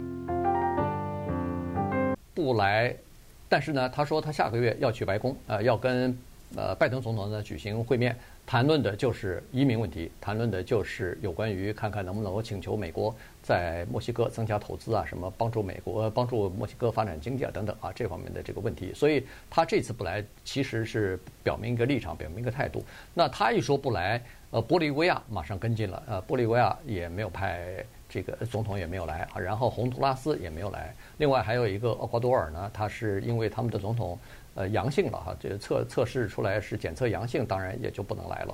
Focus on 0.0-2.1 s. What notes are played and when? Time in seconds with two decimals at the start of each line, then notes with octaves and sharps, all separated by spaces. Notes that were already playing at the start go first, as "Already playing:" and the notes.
Already playing: F2 C3 F4
0.28 F2 C3 F4 F5
0.44 G4 G5
0.55 A#5
0.61 G4 G5
0.77 G2 D3 D4 D5
1.26 F2 D3
1.75 G2 D3 G4
1.91 C4 C5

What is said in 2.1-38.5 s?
不来，但是呢，他说他下个月要去白宫，呃，要跟呃拜登总统呢举行会面。谈论的就是移民问题，谈论的就是有关于看看能不能够请求美国在墨西哥增加投资啊，什么帮助美国帮助墨西哥发展经济啊等等啊这方面的这个问题。所以他这次不来，其实是表明一个立场，表明一个态度。那他一说不来，呃，玻利维亚马上跟进了，呃，玻利维亚也没有派这个总统也没有来啊，然后洪都拉斯也没有来。另外还有一个厄瓜多尔呢，他是因为他们的总统。呃，阳性了哈，这测测试出来是检测阳性，当然也就不能来了。